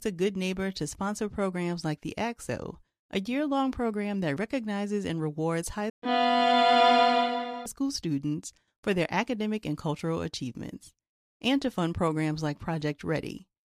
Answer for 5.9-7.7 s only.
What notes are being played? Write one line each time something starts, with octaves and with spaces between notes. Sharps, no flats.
B3 F5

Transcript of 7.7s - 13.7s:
school students for their academic and cultural achievements and to fund programs like Project Ready,